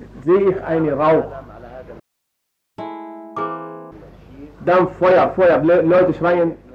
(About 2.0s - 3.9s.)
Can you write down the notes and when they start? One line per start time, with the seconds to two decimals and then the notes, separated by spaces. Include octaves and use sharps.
2.78 G#3 A3 E4
3.36 E3 A#3 C4 G#4 D6